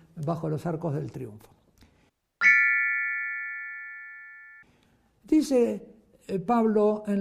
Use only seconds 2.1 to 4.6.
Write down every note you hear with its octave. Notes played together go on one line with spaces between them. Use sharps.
F6 A6 B6 C#7 D7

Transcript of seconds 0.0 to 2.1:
bajo los arcos del triunfo.